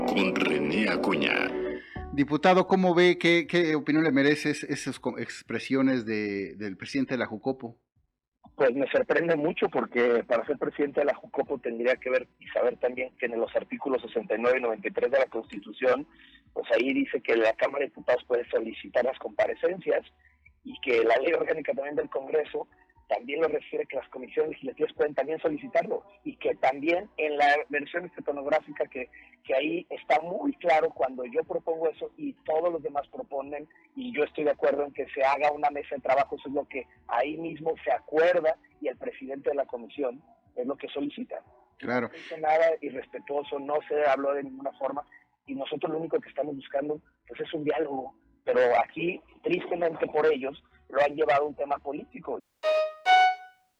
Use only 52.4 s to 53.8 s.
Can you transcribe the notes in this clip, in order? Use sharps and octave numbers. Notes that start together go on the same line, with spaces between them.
D#5
F#5